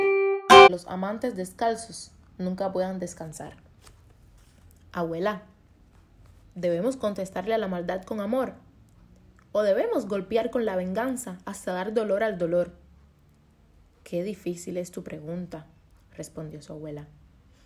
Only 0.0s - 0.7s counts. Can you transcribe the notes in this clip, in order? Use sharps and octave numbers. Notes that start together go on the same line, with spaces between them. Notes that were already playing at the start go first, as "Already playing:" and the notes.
Already playing: G4
G4 C5 F#5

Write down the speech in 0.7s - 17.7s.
los amantes descalzos nunca puedan descansar. Abuela, ¿debemos contestarle a la maldad con amor? ¿O debemos golpear con la venganza hasta dar dolor al dolor? Qué difícil es tu pregunta, respondió su abuela,